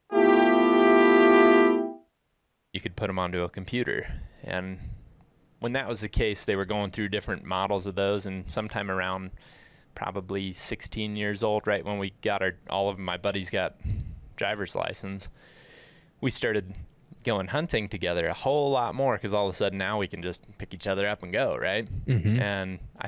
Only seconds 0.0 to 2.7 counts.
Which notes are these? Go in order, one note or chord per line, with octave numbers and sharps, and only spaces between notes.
A3 B3 E4 F4 G4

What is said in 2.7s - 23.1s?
you could put them onto a computer. And when that was the case, they were going through different models of those, and sometime around probably 16 years old, right when we got our, all of my buddies got driver's license, we started going hunting together a whole lot more because all of a sudden now we can just pick each other up and go, right? Mm-hmm. And I